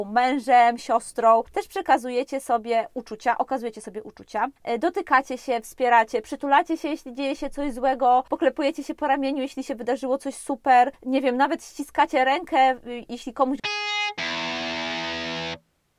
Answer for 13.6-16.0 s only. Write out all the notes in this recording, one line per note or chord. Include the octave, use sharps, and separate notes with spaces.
G#4
E2